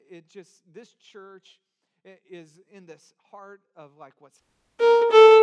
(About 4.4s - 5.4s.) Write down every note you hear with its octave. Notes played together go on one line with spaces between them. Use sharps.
A#4
A4